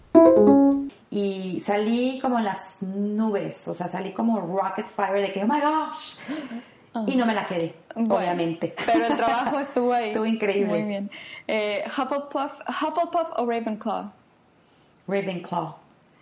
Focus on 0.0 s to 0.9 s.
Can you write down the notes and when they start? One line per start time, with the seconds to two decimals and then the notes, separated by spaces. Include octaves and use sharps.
0.15 E4
0.25 C5
0.36 G#3
0.47 C#4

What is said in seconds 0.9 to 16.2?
y salí como en las nubes, o sea, salí como rocket fire de que, oh my gosh. Y no me la quedé, obviamente. Pero el trabajo estuvo ahí. estuvo increíble. Muy bien. Eh, Hufflepuff, Hufflepuff o Ravenclaw? Ravenclaw.